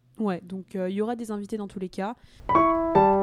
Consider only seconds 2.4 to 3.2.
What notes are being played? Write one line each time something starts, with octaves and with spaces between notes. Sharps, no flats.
B5
E4 C#6
G3 A5